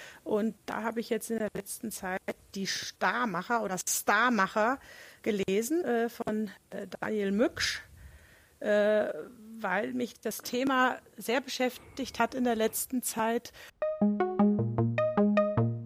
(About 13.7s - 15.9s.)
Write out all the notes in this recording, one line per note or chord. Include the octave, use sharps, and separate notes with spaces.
D#5
G#3
F#4
G#3
A#2
A#2
D#5
G#3
D#5
A#2